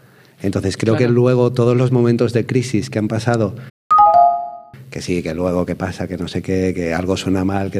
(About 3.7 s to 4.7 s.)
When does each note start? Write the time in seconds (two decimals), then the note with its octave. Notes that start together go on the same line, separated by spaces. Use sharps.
3.91 D#6
3.98 G#5
4.06 E5
4.14 F5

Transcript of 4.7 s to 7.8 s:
que sí, que luego que pasa, que no sé qué, que algo suena mal, que